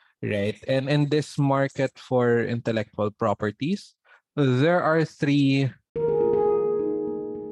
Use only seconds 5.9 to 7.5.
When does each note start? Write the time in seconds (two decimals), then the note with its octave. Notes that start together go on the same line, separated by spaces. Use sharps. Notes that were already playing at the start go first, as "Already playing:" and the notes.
5.96 D#3 A#4
6.08 G#4
6.21 A#3 F4
6.33 G#4
6.52 A#3
6.79 D#4
7.07 A#3
7.35 A#3